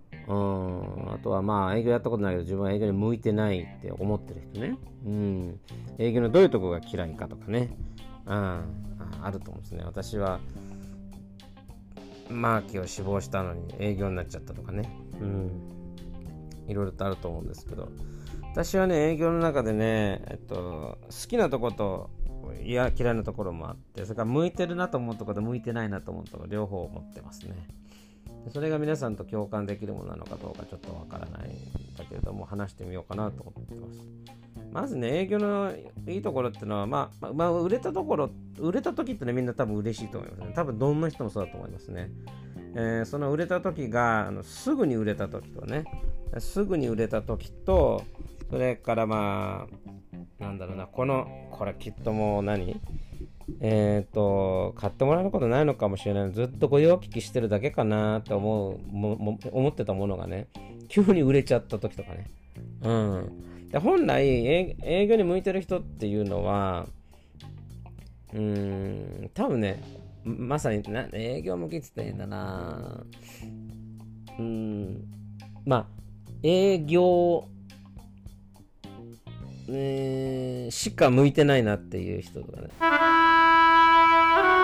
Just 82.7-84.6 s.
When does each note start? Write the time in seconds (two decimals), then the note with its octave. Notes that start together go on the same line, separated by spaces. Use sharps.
82.82 E4
82.91 D4
82.99 E4
84.37 G4
84.42 F#4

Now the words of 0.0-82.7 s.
うん。あとはまあ営業やったことないけど自分は営業に向いてないって思ってる人ね。うん。営業のどういうところが嫌いかとかね。うん。あると思うんですね。私は、マーキーを志望したのに営業になっちゃったとかね。うん。いろいろとあると思うんですけど。私はね、営業の中でね、えっと、好きなとこと、いや、嫌いなところもあって、それから向いてるなと思うところと向いてないなと思うところ、両方持ってますね。それが皆さんと共感できるものなのかどうかちょっとわからないんだけれども、話してみようかなと思ってます。まずね、営業のいいところっていうのは、まあ、まあ、売れたところ、売れた時ってね、みんな多分嬉しいと思いますね。多分どんな人もそうだと思いますね。えーその売れた時があのすぐに売れた時とねすぐに売れた時とそれからまあなんだろうなこのこれきっともう何？えっ、と買ってもらえることないのかもしれない。ずっとご用聞きしてるだけかなって思うも思ってたものがね急に売れちゃった時とかね。うん。で本来営業に向いてる人っていうのはうーん多分ねまさにな営業向きって言ったらいいんだな。うん。まあ営業、えーしか向いてないなっていう人とかね。